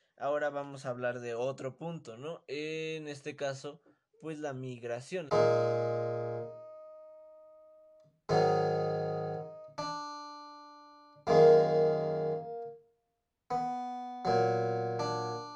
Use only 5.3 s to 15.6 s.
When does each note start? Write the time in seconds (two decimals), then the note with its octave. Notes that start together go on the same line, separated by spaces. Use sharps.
5.31 A#2 G#3 D#4
8.29 G#2 D#3 F#3 D#4
9.78 D4
11.27 F#2 D#3 G#3 A#3
13.51 B3
14.25 A#2 F#3
14.99 D4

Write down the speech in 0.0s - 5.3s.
Ahora vamos a hablar de otro punto, ¿no? En este caso, pues la migración.